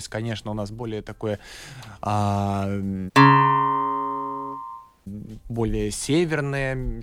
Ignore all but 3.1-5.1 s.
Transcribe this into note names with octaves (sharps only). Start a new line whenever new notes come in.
C#3 A#5 C6 D6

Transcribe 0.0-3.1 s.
есть, конечно, у нас более такое а,